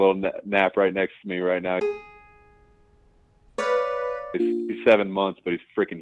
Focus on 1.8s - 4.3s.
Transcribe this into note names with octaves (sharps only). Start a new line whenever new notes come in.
G#4
B4 C#5 D5 F5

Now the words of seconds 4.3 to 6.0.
He's, he's seven months, but he's freaking